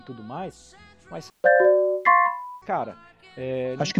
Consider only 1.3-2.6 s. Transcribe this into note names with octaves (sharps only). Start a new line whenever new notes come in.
C5 D5 F5 G6 A6
F#4 D5
F5 C6 C#6 A6 B6 C7
B5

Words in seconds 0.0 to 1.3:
e tudo mais. Mas,